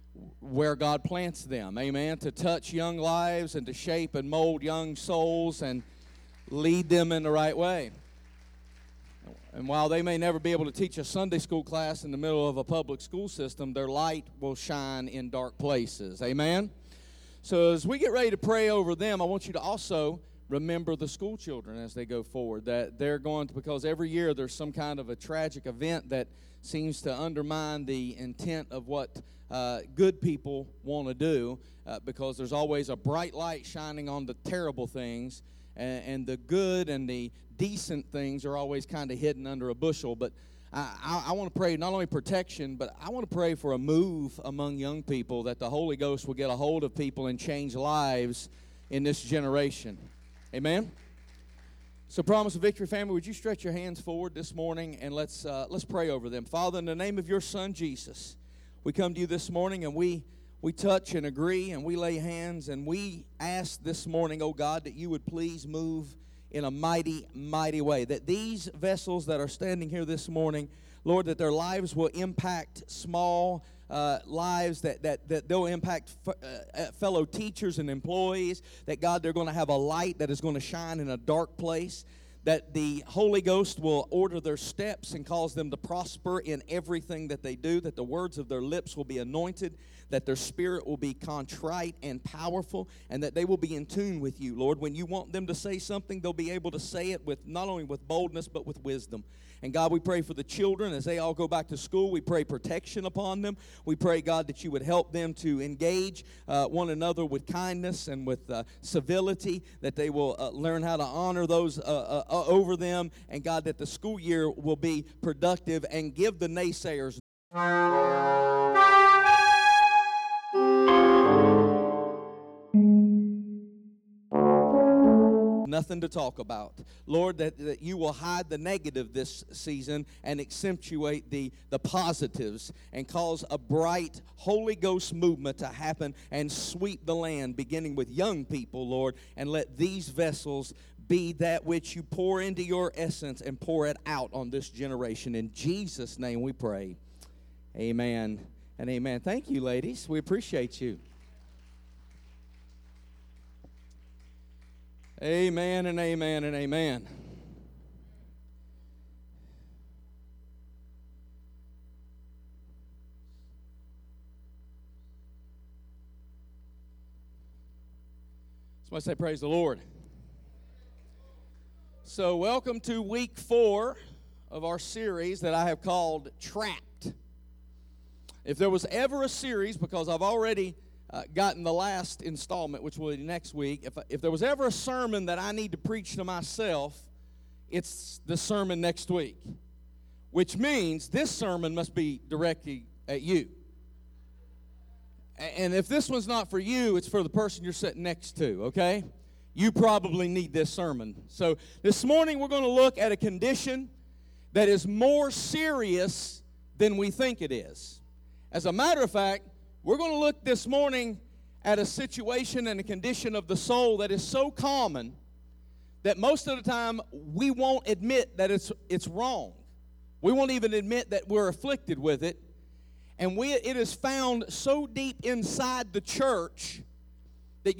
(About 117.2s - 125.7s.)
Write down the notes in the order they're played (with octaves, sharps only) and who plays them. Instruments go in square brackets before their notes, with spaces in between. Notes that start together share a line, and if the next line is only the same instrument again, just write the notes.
[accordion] F3
C#3
G4
G#5
[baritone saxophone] C4 [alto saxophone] G4
[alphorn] F4 [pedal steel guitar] G#4 C#5 C6
[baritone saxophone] G#2 [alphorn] D3
[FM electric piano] G#3
[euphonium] D2
C#4
A3